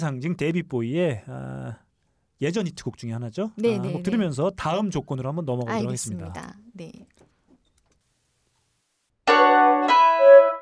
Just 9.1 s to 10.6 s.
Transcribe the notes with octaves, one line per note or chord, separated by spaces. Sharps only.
D4 F#4 A#4 C#5 F#5
B4
B4
E4 B4 E5
C#5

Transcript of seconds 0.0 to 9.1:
상징 데이빗 보이의 아, 예전 히트곡 중에 하나죠. 네, 아, 네, 한곡 네. 들으면서 다음 조건으로 한번 넘어가 보도록 하겠습니다. 알겠습니다. 네.